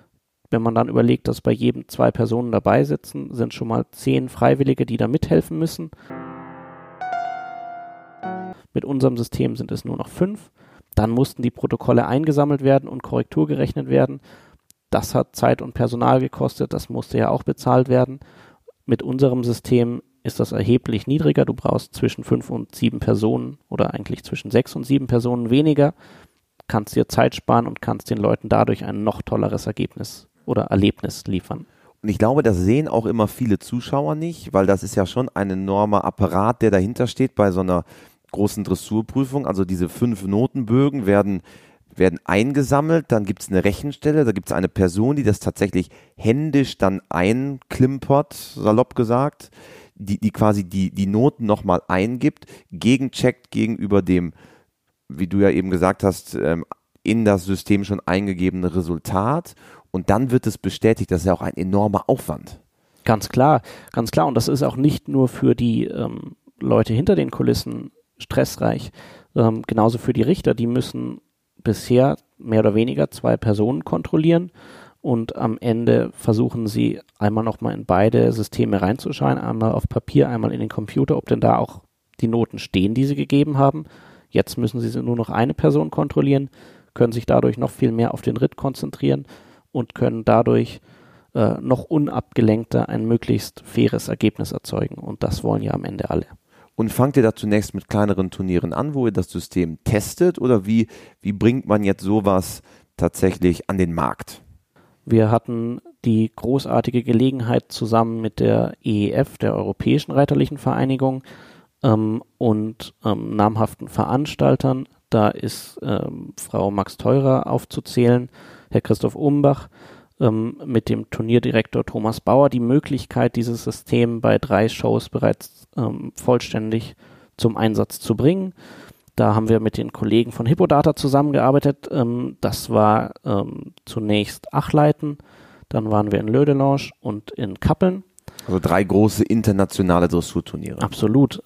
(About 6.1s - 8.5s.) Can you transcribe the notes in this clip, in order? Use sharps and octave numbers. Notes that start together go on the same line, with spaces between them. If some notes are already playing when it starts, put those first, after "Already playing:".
Already playing: F2 C3 E3
F#5
F5
F#5
A2 F#3 F#5